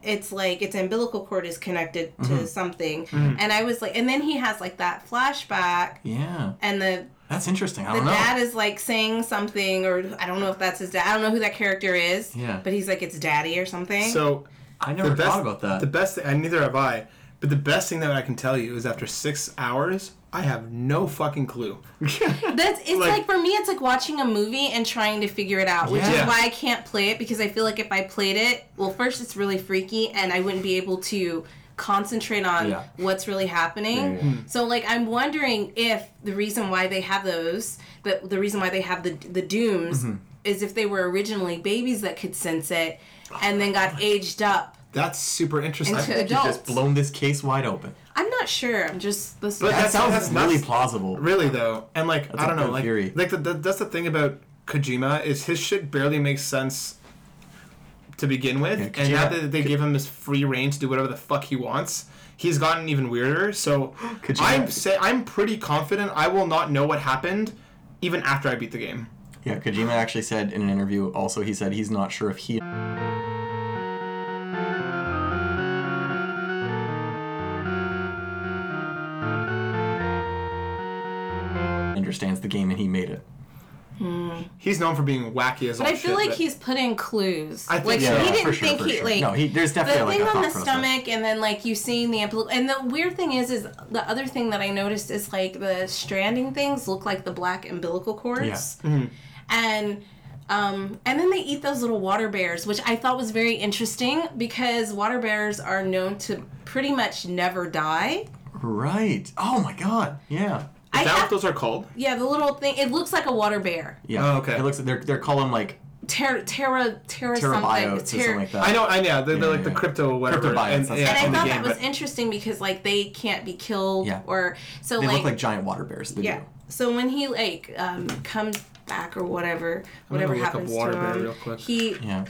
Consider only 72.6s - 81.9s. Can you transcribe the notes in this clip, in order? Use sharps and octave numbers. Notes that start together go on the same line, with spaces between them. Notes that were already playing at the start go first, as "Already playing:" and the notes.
Already playing: F3
A2
A2 A#4
A2
A2
F#3
F#3
F#3
F3 A4
F#4
C3
F4
F2 F4
D#4
F#3 F4
C#3 F#4
F#3 F4
F#3 F4
F4
F#3
F#4
A#2
A4
D#3
D#3
F#2
F#3 F4
F#2
F#2
F#3
D#3
D#3
A2 F4
A2 F#4
F3 A4
F2 A#4
F2
F2
F#3
F#3
F2
F3 C5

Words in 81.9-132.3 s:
understands the game and he made it. He's known for being wacky as a. But all I feel shit, like he's putting clues. I think like so. he Yeah, didn't sure, think he sure. like No, he- there's definitely, the like, thing a on thought the process. stomach, and then like you seeing the ampli- and the weird thing is, is the other thing that I noticed is like the stranding things look like the black umbilical cords, Yeah. and um, and then they eat those little water bears, which I thought was very interesting because water bears are known to pretty much never die. Right. Oh my god. Yeah. I Is that have- what those are called? Yeah, the little thing. It looks like a water bear. Yeah. Oh, okay. It looks they're they're calling like Terra, Terra, Terra, terabiotes something. or something like that. I know, I know. They're, they're Yeah, like the yeah. crypto whatever. Cryptobiotes, and, that's yeah, And I in the thought game, that was but- interesting because like they can't be killed Yeah. or so They like, look like giant water bears. They yeah. do. So when he like um, comes back or whatever, whatever look up happens water to bear him, real quick. he Yeah.